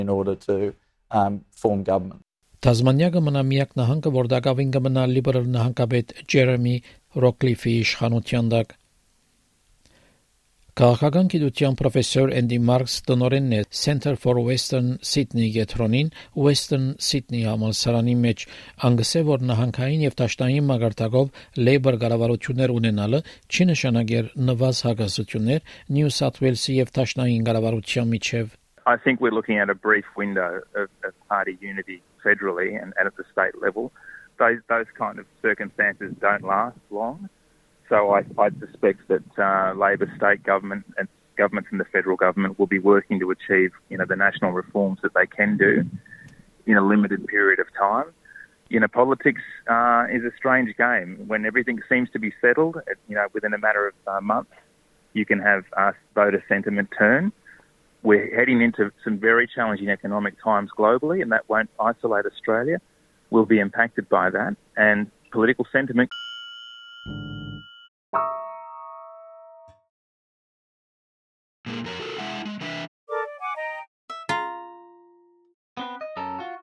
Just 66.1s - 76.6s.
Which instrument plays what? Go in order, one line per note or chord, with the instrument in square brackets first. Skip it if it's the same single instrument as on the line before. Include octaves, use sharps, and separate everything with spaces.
[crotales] F6 F#7
[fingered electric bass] A1 G#2 D3
[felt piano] E5 A#5 C#6 D#6 E6
[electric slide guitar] A#2 G#3 A#3
F2 A#4 C#5
F#4 A4 A#4
G#3 E4 E5 F#5
G#3
E3 D4 B4 E5
[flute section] A4 A#4 D5 D6
D5
F#5 G#5 D6
D#5 G5 A#5
[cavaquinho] E5
[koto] F4 [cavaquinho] A#5
[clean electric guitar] B3 C4 B4
D#5
F#2 C#4 A4 A#4
F4 F#4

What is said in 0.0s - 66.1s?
in order to um, form government. Տազմանիա կմնա միակ նահանգը, որ դակավին կմնա լիբերալ նահանգապետ Ջերեմի Ռոկլիֆի իշխանության տակ։ Քաղաքական գիտության պրոֆեսոր Էնդի Մարքս տնօրենն է Center for Western Sydney գետրոնին Western Sydney համալսարանի մեջ անգսե որ նահանգային եւ տաշտային մագարտակով Labour կառավարություններ ունենալը չի նշանակեր նվազ հագասություններ New South Wales-ի եւ տաշտային կառավարության միջև I think we're looking at a brief window of, of party unity federally and, and at the state level. Those those kind of circumstances don't last long. So I, I suspect that uh, Labor state government and governments and the federal government will be working to achieve, you know, the national reforms that they can do in a limited period of time. you know, politics uh, is a strange game. When everything seems to be settled, you know, within a matter of uh, months, you can have uh, voter sentiment turn. We're heading into some very challenging economic times globally, and that won't isolate Australia. We'll be impacted by that, and political sentiment